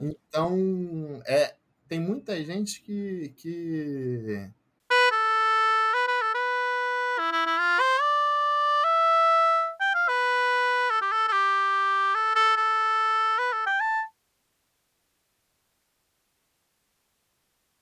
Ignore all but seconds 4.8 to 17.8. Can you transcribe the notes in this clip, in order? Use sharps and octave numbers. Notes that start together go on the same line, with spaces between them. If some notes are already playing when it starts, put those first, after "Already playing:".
B4
A4
B4
B4
A4
B4
E4
E4
E4
F4
C5
D5
E5
G5
F5
B4
A4
G4
A4
A4
G4
A4
A4
A4
B4
A4
G5
A5